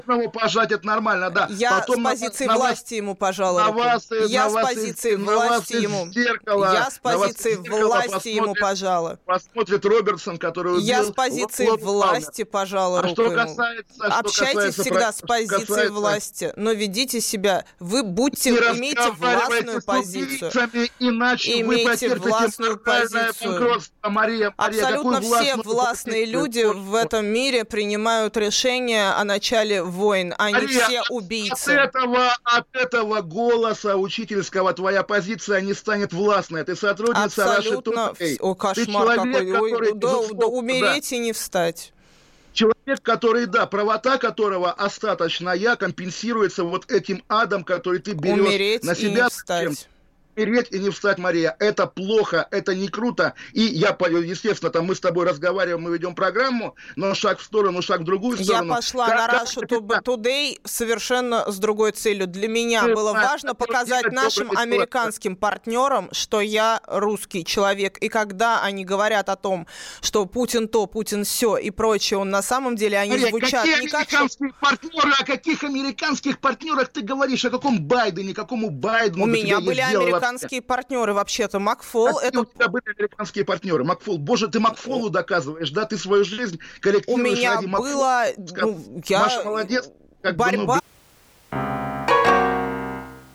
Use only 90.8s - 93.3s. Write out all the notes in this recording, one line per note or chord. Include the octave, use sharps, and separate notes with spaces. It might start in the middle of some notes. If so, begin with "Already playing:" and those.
C#2 C3
A#4 B4 C#5
C2 C3 A#3 F#4 G4